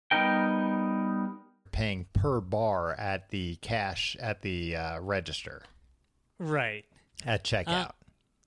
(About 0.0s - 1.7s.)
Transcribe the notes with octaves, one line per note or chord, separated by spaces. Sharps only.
G3 B3 D#4 A#4 G5